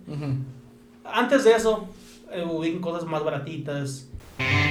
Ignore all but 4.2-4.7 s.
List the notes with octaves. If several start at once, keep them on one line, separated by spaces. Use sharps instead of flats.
G2 C3
D3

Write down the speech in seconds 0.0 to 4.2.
Uh -huh. Antes de eso, eh, ubiquen cosas más baratitas.